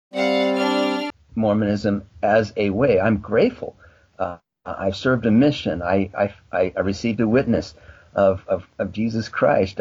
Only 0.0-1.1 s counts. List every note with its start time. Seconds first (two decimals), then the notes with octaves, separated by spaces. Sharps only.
0.14 G3 C4 D5 F5 F#5
0.55 D4 F6